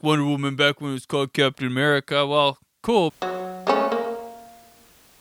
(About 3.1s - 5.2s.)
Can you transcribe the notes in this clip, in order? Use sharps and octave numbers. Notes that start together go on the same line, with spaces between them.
F#3
G#3 A3 C#4
A#3